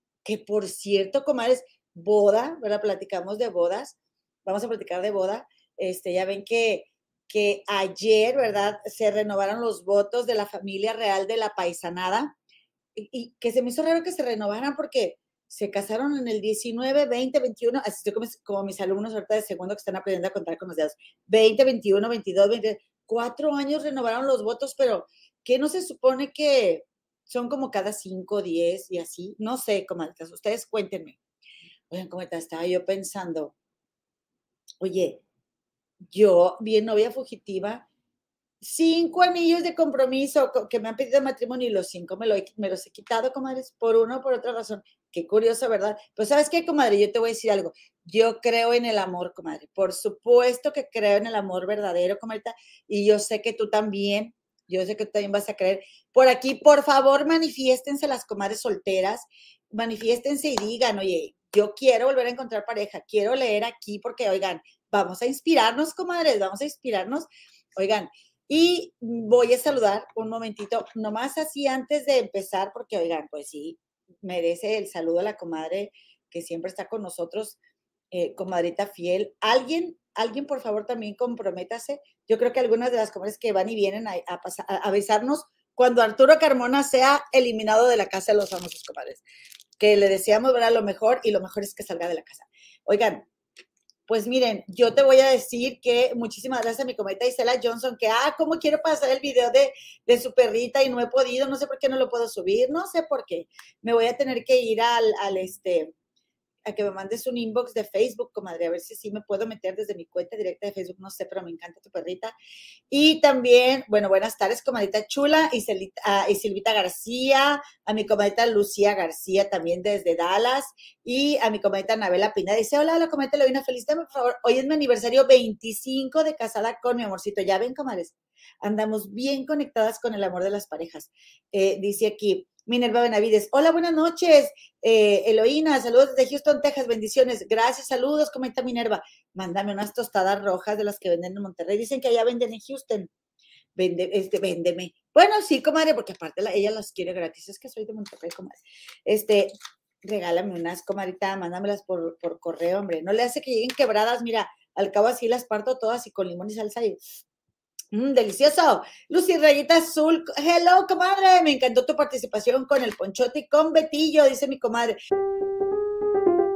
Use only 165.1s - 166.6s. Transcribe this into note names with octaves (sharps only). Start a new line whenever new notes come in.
G4
G4
G4
G#4
G#4
G4
F4
G4